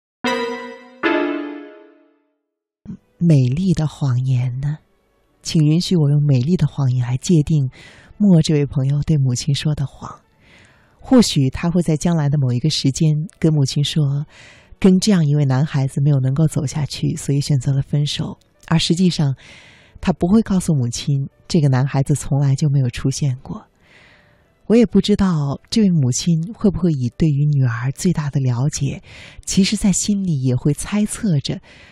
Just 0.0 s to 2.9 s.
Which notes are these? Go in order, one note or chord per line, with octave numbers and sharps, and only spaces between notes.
B3 A#4 C5 B5 B6
D4 E4 F4 G#4 A4 D#5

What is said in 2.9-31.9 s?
美丽的谎言呢？请允许我用美丽的谎言来界定莫这位朋友对母亲说的谎。或许他会在将来的某一个时间跟母亲说，跟这样一位男孩子没有能够走下去，所以选择了分手。而实际上，他不会告诉母亲，这个男孩子从来就没有出现过。我也不知道这位母亲会不会以对于女儿最大的了解，其实在心里也会猜测着，